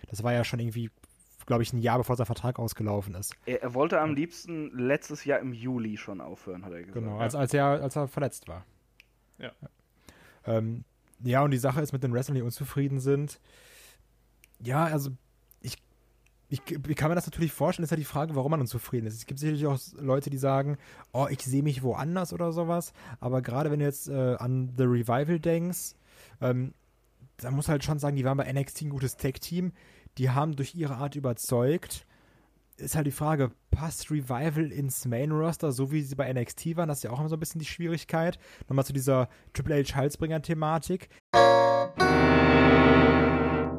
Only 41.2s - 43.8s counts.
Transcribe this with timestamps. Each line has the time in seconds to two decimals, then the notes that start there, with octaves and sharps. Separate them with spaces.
41.34 A#2 A#3 C#4
42.00 E2 C3 D#3 F#4